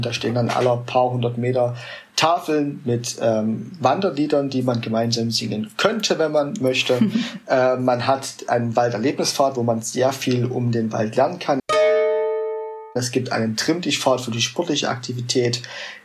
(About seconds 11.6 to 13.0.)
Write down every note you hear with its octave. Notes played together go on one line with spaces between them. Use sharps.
A4 D#5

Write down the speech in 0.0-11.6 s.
Da stehen dann aller paar hundert Meter Tafeln mit ähm, Wanderliedern, die man gemeinsam singen könnte, wenn man möchte. äh, man hat einen Walderlebnispfad, wo man sehr viel um den Wald lernen kann.